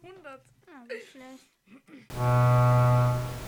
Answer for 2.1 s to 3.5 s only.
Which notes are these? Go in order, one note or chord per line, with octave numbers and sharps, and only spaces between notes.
B2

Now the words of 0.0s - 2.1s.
100. Ah, wie schlecht.